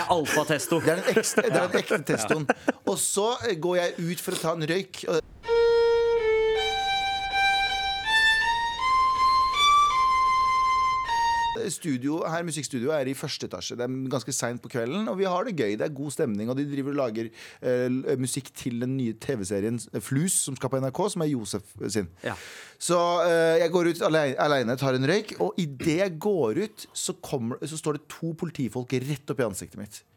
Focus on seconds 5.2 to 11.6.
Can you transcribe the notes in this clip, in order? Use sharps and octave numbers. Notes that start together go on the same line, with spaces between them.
A#4
A4
G5
G5
G5
A5
A#5
C6
C6
D6
C6
A#5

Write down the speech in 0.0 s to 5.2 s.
det er alfatesto. Det er den ekte, det er en ekte testoen. Og så eh, går jeg ut for å ta en røyk.